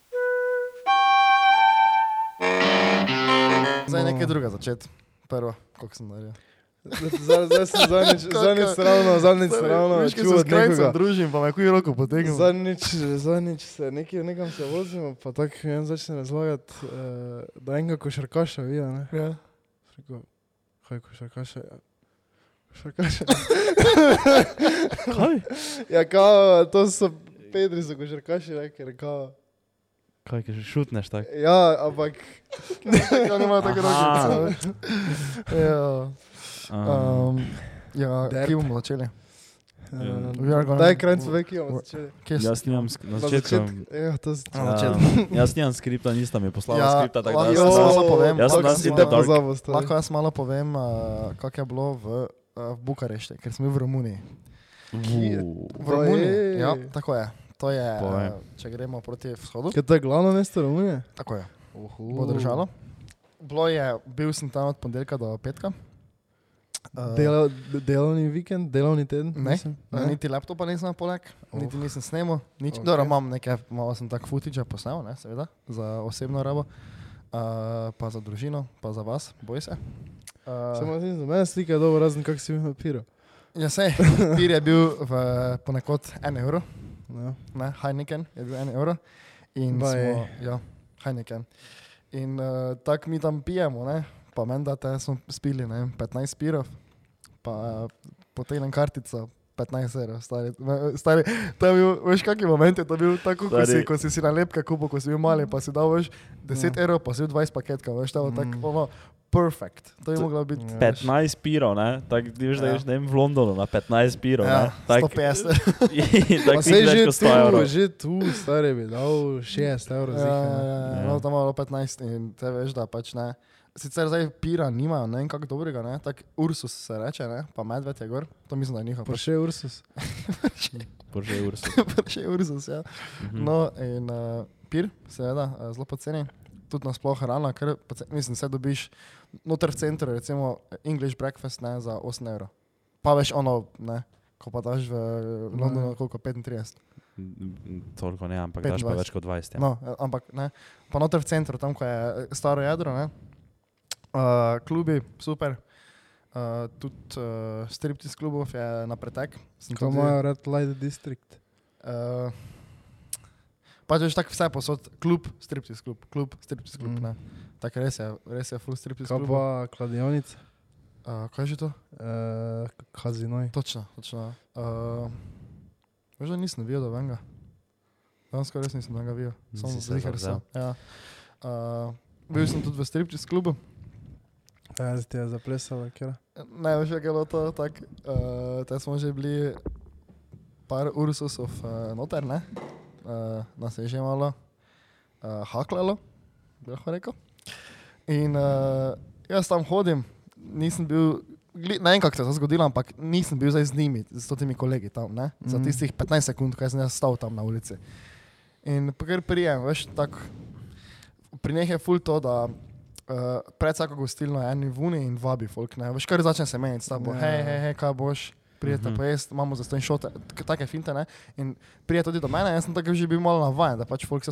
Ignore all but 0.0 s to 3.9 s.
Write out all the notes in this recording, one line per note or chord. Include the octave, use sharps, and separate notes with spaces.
B4
G5 C#6
A5
F#2
G2 C#4
C3
C4
F#2
C#3